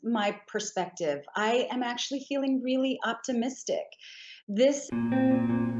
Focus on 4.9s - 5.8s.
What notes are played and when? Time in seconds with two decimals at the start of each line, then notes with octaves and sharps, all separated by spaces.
4.92 A#2
5.12 C4
5.31 A#2
5.49 A#2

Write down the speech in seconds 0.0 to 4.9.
my perspective. I am actually feeling really optimistic. This